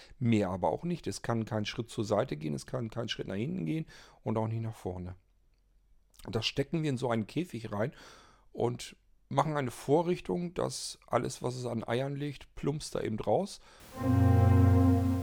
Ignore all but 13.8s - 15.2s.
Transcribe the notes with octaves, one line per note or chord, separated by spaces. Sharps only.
F#2 A#2 A#3 C4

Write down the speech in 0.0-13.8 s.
Mehr aber auch nicht. Es kann keinen Schritt zur Seite gehen, es kann keinen Schritt nach hinten gehen und auch nicht nach vorne. Und das stecken wir in so einen Käfig rein und machen eine Vorrichtung, dass alles, was es an Eiern legt, plumpst da eben draus